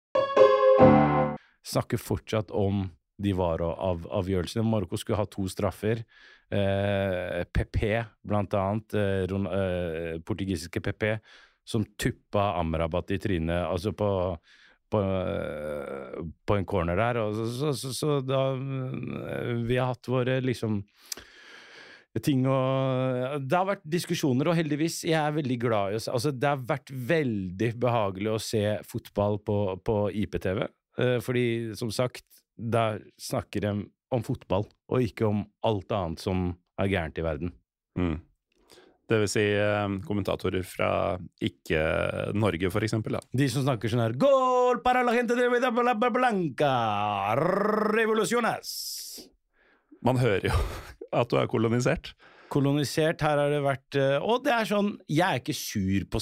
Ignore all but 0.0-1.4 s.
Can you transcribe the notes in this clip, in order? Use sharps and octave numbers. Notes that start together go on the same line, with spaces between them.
C#5
G#4 C5 C#5
D2 D3 F#3 C4 E5 G5